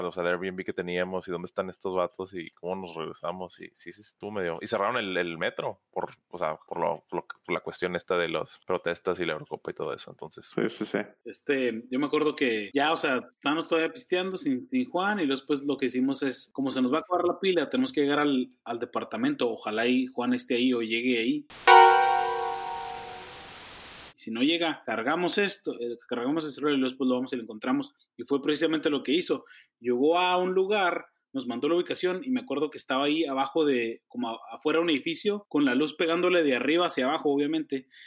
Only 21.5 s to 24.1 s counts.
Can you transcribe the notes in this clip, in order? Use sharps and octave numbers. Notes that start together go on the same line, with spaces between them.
F#4 A#4 B4 F#5 G5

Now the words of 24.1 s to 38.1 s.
Si no llega, cargamos esto, eh, cargamos el celular y después lo vamos y lo encontramos y fue precisamente lo que hizo. Llegó a un lugar, nos mandó la ubicación y me acuerdo que estaba ahí abajo de, como afuera de un edificio, con la luz pegándole de arriba hacia abajo, obviamente,